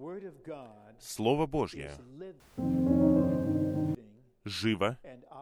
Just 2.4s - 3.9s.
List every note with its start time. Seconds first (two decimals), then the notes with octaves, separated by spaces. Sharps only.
2.57 F2 C4
2.62 D#3
2.78 C4
2.86 F2 D#3 C#4
3.01 D#4
3.16 G2 D#3 C5
3.45 G2 D#3
3.74 D#3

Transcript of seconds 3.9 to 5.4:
живо